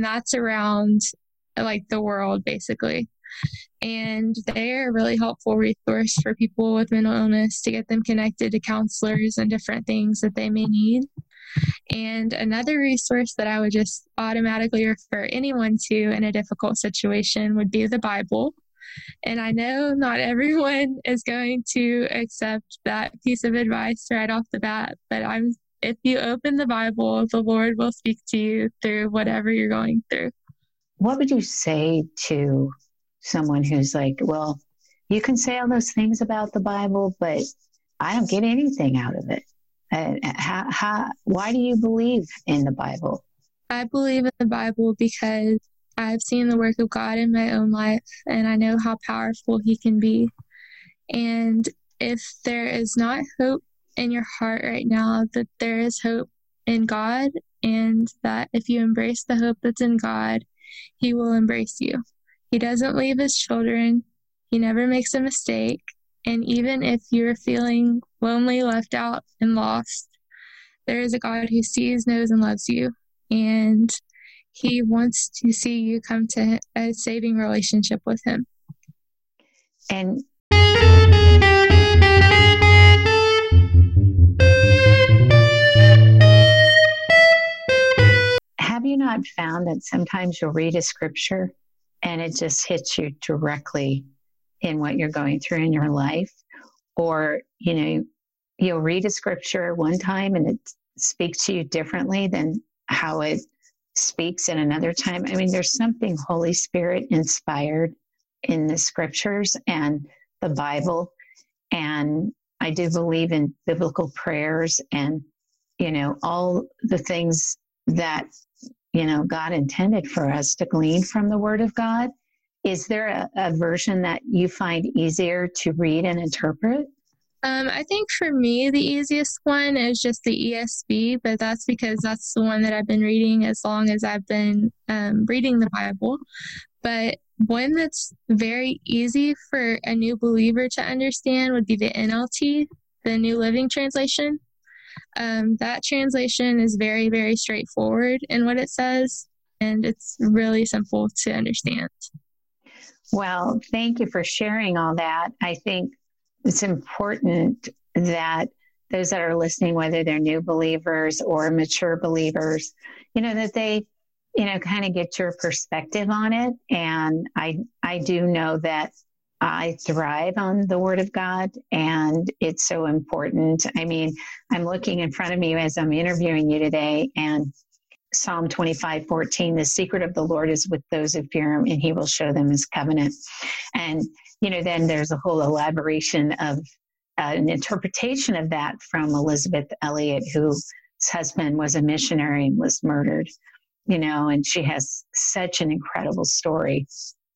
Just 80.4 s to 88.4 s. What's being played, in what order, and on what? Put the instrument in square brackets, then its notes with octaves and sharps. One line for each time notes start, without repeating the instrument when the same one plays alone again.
[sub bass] F#2 [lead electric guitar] G#4
[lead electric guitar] A#4
[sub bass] F2 [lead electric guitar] A4
[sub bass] F#2
F2
[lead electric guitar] G#4
[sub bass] F2
E2
[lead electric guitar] G4
[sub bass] F2 [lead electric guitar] G#4
[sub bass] E2
[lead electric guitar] G4
[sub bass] F#2
[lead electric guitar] G4
G#4
[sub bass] G2
[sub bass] F#2 [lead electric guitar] G#4
[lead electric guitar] A4
[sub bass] F2
F2
G2
F2
[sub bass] F#2 [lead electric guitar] C5
[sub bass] G2
G#2
A2
B2
[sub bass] A#2 [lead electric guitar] D5
[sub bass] A2
[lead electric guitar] D#5
E5
C5
[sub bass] G#2 [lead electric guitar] B4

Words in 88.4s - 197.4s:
have you not found that sometimes you'll read a scripture and it just hits you directly in what you're going through in your life? Or, you know, you'll read a scripture one time and it speaks to you differently than how it speaks in another time. I mean, there's something Holy Spirit inspired in the scriptures and the Bible. And I do believe in biblical prayers and, you know, all the things that, you know, God intended for us to glean from the Word of God. Is there a, a version that you find easier to read and interpret? Um, I think for me, the easiest one is just the ESV, but that's because that's the one that I've been reading as long as I've been um, reading the Bible. But one that's very easy for a new believer to understand would be the NLT, the New Living Translation. Um, that translation is very, very straightforward in what it says, and it's really simple to understand. Well, thank you for sharing all that. I think it's important that those that are listening, whether they're new believers or mature believers, you know, that they, you know, kind of get your perspective on it. And I, I do know that I thrive on the word of God and it's so important. I mean, I'm looking in front of me as I'm interviewing you today and Psalm 25, 14, the secret of the Lord is with those who fear him and he will show them his covenant. And you know, then there's a whole elaboration of uh, an interpretation of that from Elisabeth Elliot, whose husband was a missionary and was murdered, you know, and she has such an incredible story